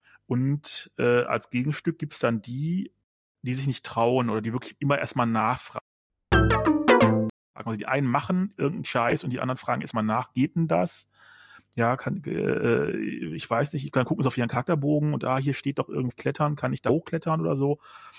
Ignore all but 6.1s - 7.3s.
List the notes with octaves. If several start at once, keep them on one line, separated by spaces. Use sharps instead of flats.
C2 A2 F3 F#4 E6 G6
A4 C#5 D#5
D4 D#4 D5
A#3 B3 F4 F#4 G#4 B4
A2 C5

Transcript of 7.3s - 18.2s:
Also die einen machen irgendeinen Scheiß und die anderen fragen erstmal nach, geht denn das? Ja, kann, äh, ich weiß nicht, ich kann gucken auf ihren Charakterbogen und da ah, hier steht doch irgendwie Klettern, kann ich da hochklettern oder so?